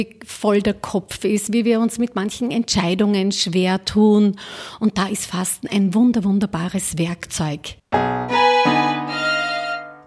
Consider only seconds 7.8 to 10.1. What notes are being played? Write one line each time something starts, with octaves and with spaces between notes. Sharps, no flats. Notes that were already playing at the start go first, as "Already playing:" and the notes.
B1 G#4
B3 B4 G#5 A#5
D3 B3 D#4
D#5 F5 F6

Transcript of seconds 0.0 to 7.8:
wie voll der Kopf ist, wie wir uns mit manchen Entscheidungen schwer tun. Und da ist Fasten ein wunder, wunderbares Werkzeug,